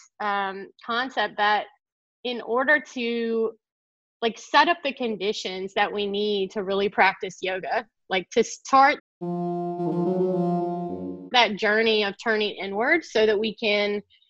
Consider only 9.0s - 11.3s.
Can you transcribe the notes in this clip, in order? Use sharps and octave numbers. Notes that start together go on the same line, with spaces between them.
F3
F3
D#3
F3
F#3
F#3
F3
F3
F#2